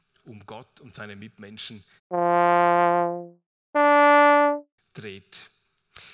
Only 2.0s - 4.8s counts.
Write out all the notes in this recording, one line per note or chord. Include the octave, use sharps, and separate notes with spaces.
F3
D4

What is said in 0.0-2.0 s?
um Gott und seine Mitmenschen